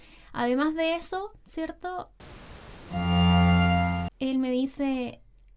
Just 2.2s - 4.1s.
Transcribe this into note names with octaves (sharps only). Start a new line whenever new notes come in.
F2 F5